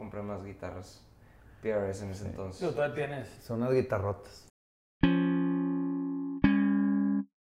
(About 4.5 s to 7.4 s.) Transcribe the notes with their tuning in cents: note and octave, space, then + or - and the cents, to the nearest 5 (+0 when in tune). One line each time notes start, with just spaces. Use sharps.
F3 +0 C#4 +0
G#3 -45 C#4 +0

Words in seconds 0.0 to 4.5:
compré más guitarras PRS en ese entonces. todavía tienes. Son unas guitarrotas.